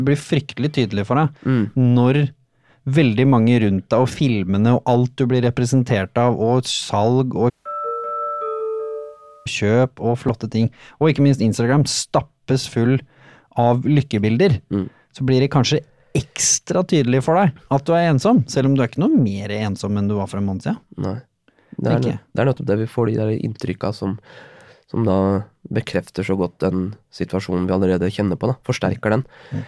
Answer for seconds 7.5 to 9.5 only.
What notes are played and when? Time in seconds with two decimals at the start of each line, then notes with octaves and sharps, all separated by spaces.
7.65 D5 E6
7.84 A#4
8.03 D5 E6
8.22 D5
8.41 A4 D#6
8.60 A4
8.79 D5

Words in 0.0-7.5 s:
det blir fryktelig tydelig for deg Mm. når veldig mange rundt deg, og filmene og alt du blir representert av, og salg og